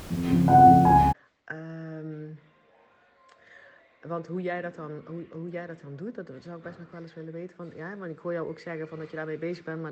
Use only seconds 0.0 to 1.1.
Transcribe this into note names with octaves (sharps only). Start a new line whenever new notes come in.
F2
C#3 F3
F2 F#5
C#3 F3
C#2 G#5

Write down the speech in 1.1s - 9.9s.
Um, want hoe jij dat dan, hoe, hoe jij dat dan doet, dat zou ik best nog wel eens willen weten. Van, ja, want ik hoor jou ook zeggen van dat je daarmee bezig bent, maar